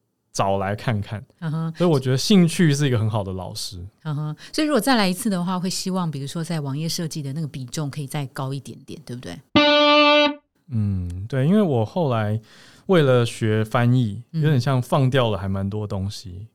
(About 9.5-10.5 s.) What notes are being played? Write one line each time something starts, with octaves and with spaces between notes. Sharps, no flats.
D4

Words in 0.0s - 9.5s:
找来看看。所以我觉得兴趣是一个很好的老师。所以如果再来一次的话，会希望比如说在网页设计的那个比重可以再高一点点，对不对？